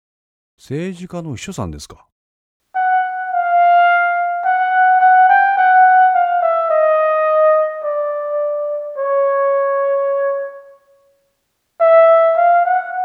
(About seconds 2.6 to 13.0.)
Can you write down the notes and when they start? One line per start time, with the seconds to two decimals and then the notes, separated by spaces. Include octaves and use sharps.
2.75 F#5
3.32 F5
4.45 F#5
5.00 F#5
5.29 G5
5.58 F#5
6.15 F5
6.42 E5
6.70 D#5
7.84 D5
8.98 C#5
11.81 E5
12.37 F5
12.65 F#5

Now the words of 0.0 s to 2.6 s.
政治家の秘書さんですか？